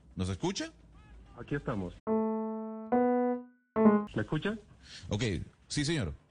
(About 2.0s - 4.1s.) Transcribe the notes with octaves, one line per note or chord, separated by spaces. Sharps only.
A3
B3
A3
G#3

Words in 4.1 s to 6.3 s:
¿Me escuchan? Ok, sí, señor.